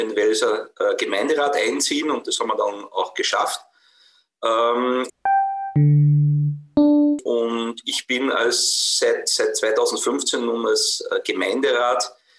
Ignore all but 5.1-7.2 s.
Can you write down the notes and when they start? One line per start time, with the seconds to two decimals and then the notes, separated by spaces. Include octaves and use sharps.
5.25 G5
5.76 D3
6.77 D4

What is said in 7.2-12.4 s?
und ich bin als, seit, seit 2015 nun als äh, Gemeinderat